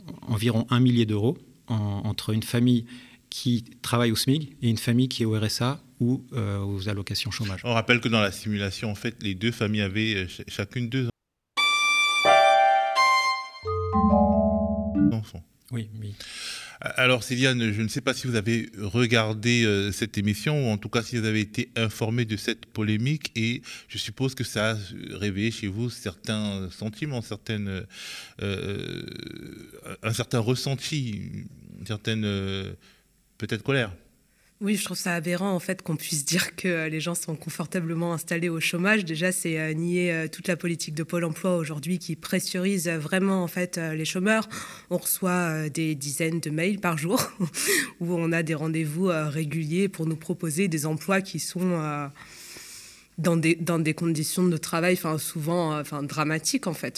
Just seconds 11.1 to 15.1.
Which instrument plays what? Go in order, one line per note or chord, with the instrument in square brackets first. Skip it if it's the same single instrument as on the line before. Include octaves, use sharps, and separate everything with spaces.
[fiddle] D6
[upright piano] D5 E5 F5 [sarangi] G5
[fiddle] C6
[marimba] F#2 A4 D#6
D#2 F#3 G#3 A3 G5 C6
D5 D#5 F#5 G#5
E5
D3 F#3 G#3 D4